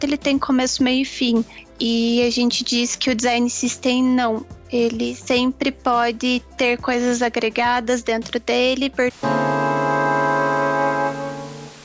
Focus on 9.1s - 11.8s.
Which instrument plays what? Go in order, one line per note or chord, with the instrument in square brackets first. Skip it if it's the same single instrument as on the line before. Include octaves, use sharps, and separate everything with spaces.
[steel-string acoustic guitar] D3 A#3 C4 [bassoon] C#4 [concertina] E4 G#4 C5